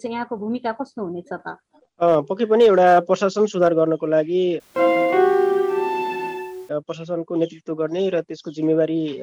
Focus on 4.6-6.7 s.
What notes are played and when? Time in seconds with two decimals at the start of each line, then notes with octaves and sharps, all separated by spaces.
4.76 E4 C5 F5
5.13 F#4 G4
5.71 A5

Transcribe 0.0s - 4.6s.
यहाँको भूमिका कस्तो हुनेछ त? पक्कै पनि एउटा प्रशासन सुधार गर्नको लागि